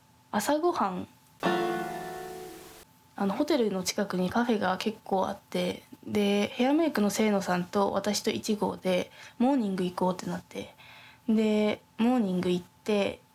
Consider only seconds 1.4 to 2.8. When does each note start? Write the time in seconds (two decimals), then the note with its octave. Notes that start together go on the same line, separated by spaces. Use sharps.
1.43 E3 F#3 A3 F4